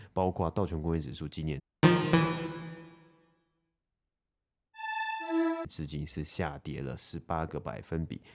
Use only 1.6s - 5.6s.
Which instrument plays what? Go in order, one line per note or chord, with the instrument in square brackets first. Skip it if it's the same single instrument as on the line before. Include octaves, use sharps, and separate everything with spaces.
[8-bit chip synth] D#3 F3
E3
[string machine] A5
E4